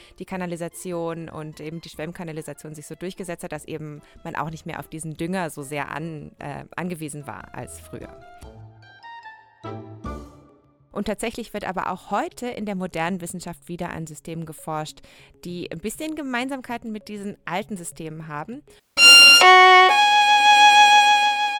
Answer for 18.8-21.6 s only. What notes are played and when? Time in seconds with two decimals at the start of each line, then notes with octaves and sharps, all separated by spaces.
19.00 F6
19.44 F#4
19.95 G#5